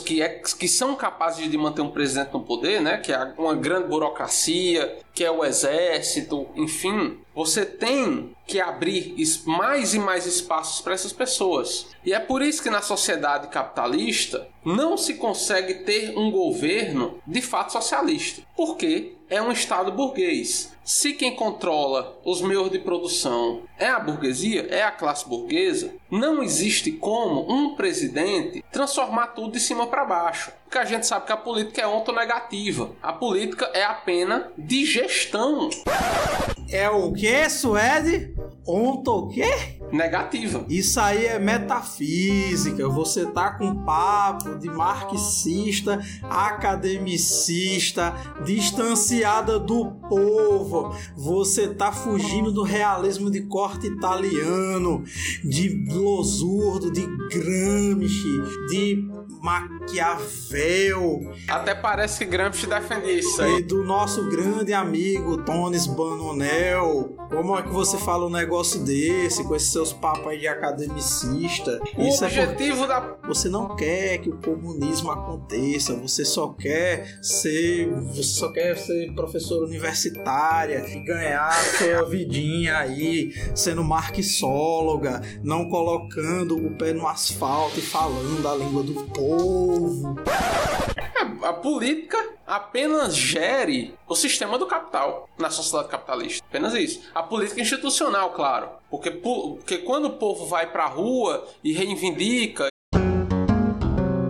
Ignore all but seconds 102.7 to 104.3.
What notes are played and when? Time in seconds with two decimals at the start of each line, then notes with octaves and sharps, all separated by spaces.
102.93 A#1 F2 E3 F#3
103.30 F#2
103.48 A#1 F#2 G#3 A#3
103.81 E1 C2
103.98 C3 F#3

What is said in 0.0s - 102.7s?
que, é, que são capazes de manter um presidente no poder, né, que é uma grande burocracia, que é o exército, enfim, você tem que abrir mais e mais espaços para essas pessoas. E é por isso que na sociedade capitalista não se consegue ter um governo de fato socialista. Porque é um Estado burguês. Se quem controla os meios de produção é a burguesia, é a classe burguesa, não existe como um presidente transformar tudo de cima para baixo. Porque a gente sabe que a política é ontonegativa. A política é apenas de gestão É o que, Suede? Onto o quê? negativa. Isso aí é metafísica. Você tá com papo de marxista, academicista, distanciada do povo. Você tá fugindo do realismo de corte italiano, de Losurdo, de Gramsci, de Maquiavel Até parece que Gramsci defendia isso aí. e do nosso grande amigo Tones Banonel. Como é que você fala um negócio desse com esses seus papos aí de academicista? O Isso é objetivo da você não quer que o comunismo aconteça, você só quer ser, você só quer ser professora universitária e ganhar sua vidinha aí, sendo marxóloga, não colocando o pé no asfalto e falando a língua do povo. a política apenas gere o sistema do capital na sociedade capitalista. Apenas isso. A política institucional, claro. Porque, porque quando o povo vai pra rua e reivindica